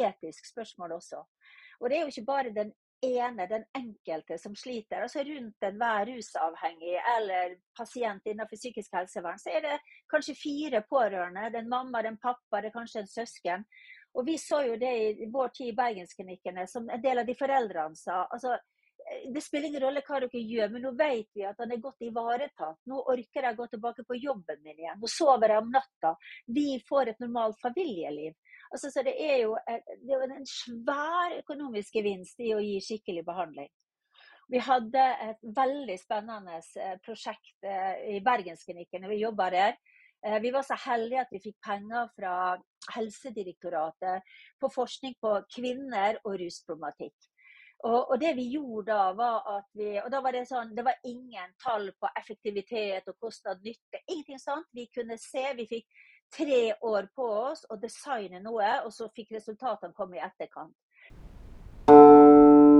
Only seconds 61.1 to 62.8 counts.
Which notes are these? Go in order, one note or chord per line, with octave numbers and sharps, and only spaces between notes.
D3